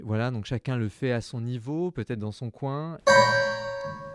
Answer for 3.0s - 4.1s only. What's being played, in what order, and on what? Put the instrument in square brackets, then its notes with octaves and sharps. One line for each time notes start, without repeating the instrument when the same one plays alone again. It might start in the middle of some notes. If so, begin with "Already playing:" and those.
[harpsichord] C#5 G5 A#5 B5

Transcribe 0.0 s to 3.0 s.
Voilà, donc chacun le fait à son niveau, peut-être dans son coin.